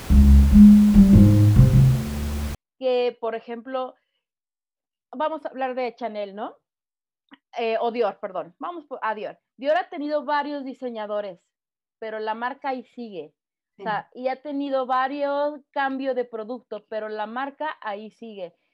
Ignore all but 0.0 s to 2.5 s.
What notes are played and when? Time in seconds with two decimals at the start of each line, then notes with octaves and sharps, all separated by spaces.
0.10 C#2
0.51 G#3
0.94 G3
1.13 G#2
1.56 C3
1.73 D2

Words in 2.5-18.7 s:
que, por ejemplo, vamos a hablar de Chanel, ¿no? Eh, o Dior, perdón. Vamos a Dior. Dior ha tenido varios diseñadores, pero la marca ahí sigue. O sea, y ha tenido varios cambios de producto, pero la marca ahí sigue.